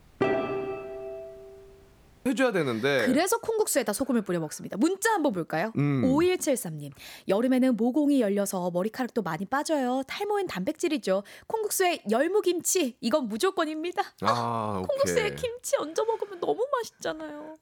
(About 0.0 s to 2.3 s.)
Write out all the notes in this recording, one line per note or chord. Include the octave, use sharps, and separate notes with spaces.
G4 E5